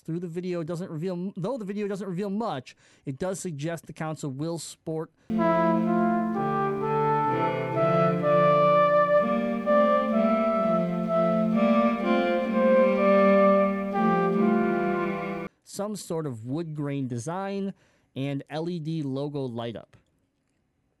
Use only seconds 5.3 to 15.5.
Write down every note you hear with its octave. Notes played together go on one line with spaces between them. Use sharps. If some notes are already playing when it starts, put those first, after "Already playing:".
Already playing: F3 A3
E4
F4
D3 G4
D3 A4
C3 E3
D3 F3 E5
D3 F3 D5
G3 A#3
A3 C4 D5
G3 A#3 E5
F3 A3
F3 A3 E5
G3 A#3 D5
A3 C4 F4
G3 A#3 C5
D5
F3 A3 G4
E3 G3 F4